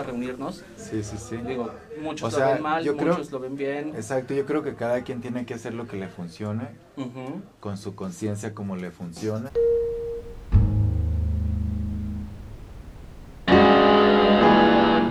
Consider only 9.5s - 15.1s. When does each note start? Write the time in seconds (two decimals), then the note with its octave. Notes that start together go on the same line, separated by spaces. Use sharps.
9.55 A#4
10.52 D#2 G#2
13.48 G2 G#3 C#4 F#4
14.39 A#2 E3 G#4